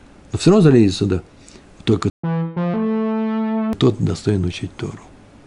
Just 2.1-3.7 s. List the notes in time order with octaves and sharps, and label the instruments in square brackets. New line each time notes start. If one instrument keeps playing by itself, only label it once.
[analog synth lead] E3
F3
A3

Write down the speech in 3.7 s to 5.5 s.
тот достоин учить Тору